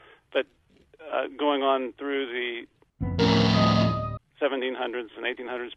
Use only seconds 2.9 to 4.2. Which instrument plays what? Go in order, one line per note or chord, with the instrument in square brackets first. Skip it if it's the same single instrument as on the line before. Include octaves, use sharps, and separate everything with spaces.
[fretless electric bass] F#1 F2 B3
[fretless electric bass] D1 B3 [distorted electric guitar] F2 A2 [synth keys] C#4 A#4
[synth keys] G3 D#5 D#6